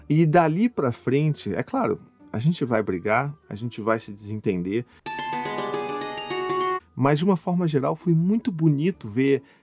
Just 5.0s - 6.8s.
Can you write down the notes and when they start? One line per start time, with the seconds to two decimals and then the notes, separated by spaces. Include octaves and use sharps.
5.06 A5
5.19 C6
5.33 B3
5.45 G#3
5.58 G3
5.74 G#4
5.89 D4
6.01 D#5
6.17 A#5
6.30 F#4
6.49 F#4
6.61 C6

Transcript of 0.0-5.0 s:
E dali para frente, é claro, a gente vai brigar, a gente vai se desentender,